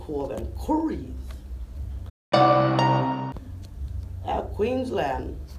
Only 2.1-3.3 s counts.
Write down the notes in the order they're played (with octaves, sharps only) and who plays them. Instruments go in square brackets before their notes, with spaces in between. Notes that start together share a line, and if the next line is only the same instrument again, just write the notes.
[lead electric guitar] C2 [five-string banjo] D5 F#5
[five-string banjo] A#5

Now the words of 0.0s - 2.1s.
call them Kooris.